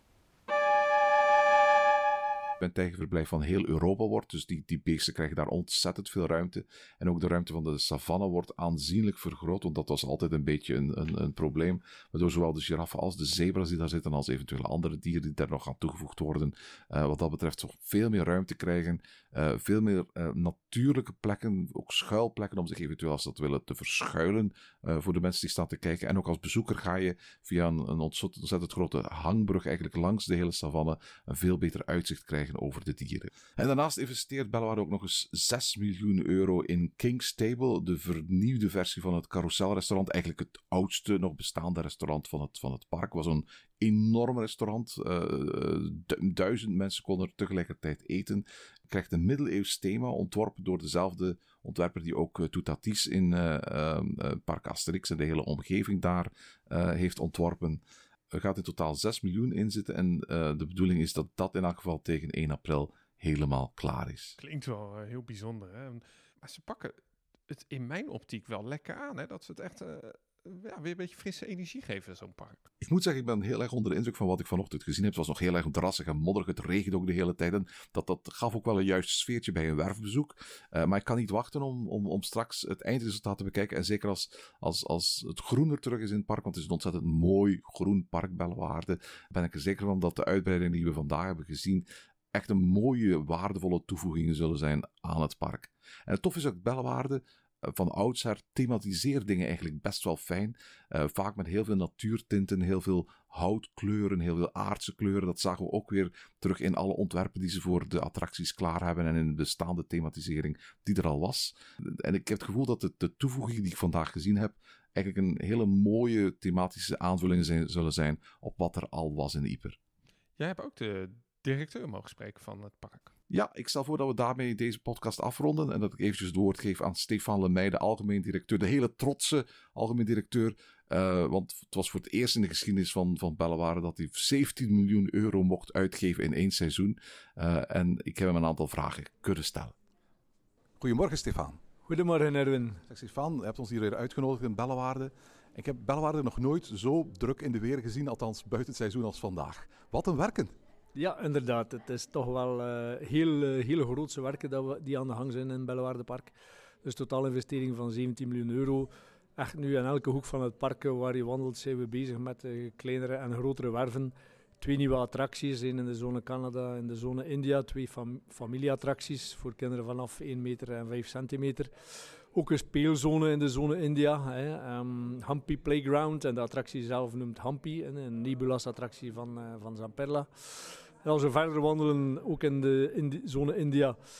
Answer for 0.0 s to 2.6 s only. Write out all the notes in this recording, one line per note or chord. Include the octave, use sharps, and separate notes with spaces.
D5 G#5